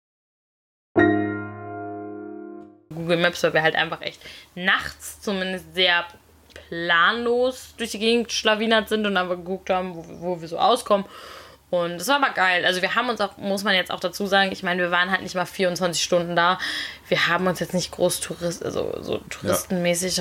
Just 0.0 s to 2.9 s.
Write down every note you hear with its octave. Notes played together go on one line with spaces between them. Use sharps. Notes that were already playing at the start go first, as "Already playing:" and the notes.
G#2 F4 A#6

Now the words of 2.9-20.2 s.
Google Maps, weil wir halt einfach echt nachts zumindest sehr planlos durch die Gegend schlawinert sind und einfach geguckt haben, wo, wo wir so auskommen. Und das war aber geil. Also wir haben uns auch, muss man jetzt auch dazu sagen, ich meine, wir waren halt nicht mal 24 Stunden da. Wir haben uns jetzt nicht groß Tourist, also so touristenmäßig